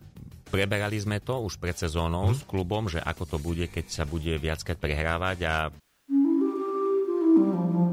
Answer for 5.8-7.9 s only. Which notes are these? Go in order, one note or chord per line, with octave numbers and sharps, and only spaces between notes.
C#4
E4
G4
G4
F4
E4
G3
F3
F3